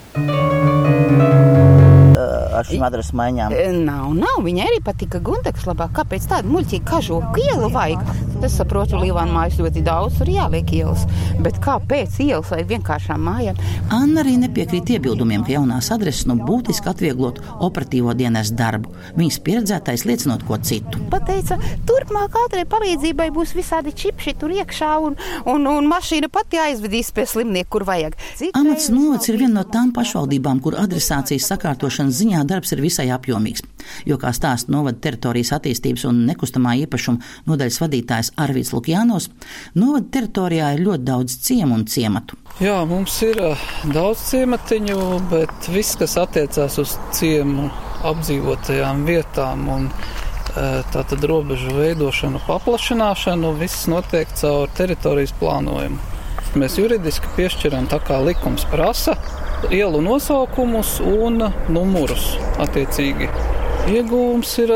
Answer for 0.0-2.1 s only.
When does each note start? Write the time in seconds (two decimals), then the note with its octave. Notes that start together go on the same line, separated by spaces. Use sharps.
0.15 D3 D#5
0.28 C#5 D5
0.38 D#2
0.50 C#5
0.62 D3 D5
0.84 C#2 D#5
1.08 C#2
1.20 E5
1.31 C#3
1.54 F#2
1.78 F#2